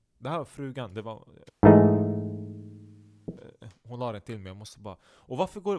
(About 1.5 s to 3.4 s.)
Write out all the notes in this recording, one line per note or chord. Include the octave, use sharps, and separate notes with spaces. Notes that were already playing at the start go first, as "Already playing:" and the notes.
G#2 E3 A3 D#4 G#4